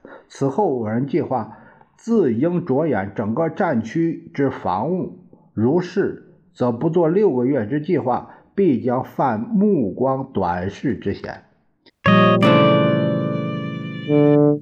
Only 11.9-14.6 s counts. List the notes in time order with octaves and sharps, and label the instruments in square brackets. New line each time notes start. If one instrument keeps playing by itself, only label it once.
[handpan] A#2 F3 G3 [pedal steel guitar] C#5 D#5
[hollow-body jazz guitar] C#3 E3 D4 [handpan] A3 C5 [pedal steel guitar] D5
[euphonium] D3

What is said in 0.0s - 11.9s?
此后，我人计划自应着眼整个战区之防务。如是，则不做六个月之计划，必将犯目光短视之嫌。